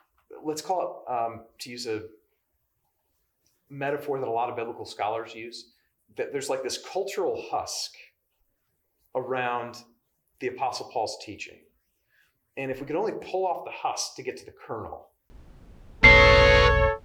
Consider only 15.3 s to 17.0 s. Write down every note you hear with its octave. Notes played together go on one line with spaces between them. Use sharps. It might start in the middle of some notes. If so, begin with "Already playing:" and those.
F1 B1 A4 B4 C#5 A5 C7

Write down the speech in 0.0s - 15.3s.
Let's call it um, to use a metaphor that a lot of biblical scholars use. That there's like this cultural husk around the Apostle Paul's teaching, and if we could only pull off the husk to get to the kernel